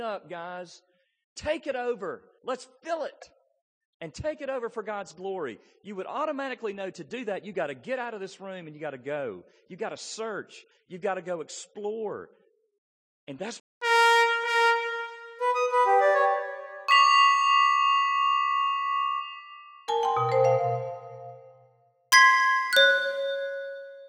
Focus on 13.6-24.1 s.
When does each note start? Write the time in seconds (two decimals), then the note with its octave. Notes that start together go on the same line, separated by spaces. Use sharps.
13.83 A#4
14.45 A#4
15.40 B4
15.55 D#6
15.72 B4
15.86 G4
16.01 D5
16.14 C#5
16.88 C#6 D6 B6 F7
19.88 A#4 G#5 A5
20.03 G5 C6
20.17 B2
20.29 A#4 C5
20.44 C5 F5
22.12 C6 G#6 B6 C7
22.73 C#5 F#6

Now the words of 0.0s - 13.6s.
up, guys? Take it over. Let's fill it and take it over for God's glory. You would automatically know to do that, you got to get out of this room and you got to go. You got to search. You've got to go explore. And that's